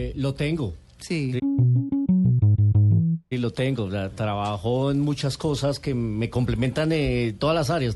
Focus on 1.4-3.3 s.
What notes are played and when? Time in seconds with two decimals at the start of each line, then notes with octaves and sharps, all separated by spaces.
1.42 C#4
1.58 B2
1.76 C#4
1.92 C#4
2.09 F#3
2.24 B2
2.42 G#2
2.58 G#2
2.75 G#2
2.91 E3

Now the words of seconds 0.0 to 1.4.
Eh, lo tengo. Sí.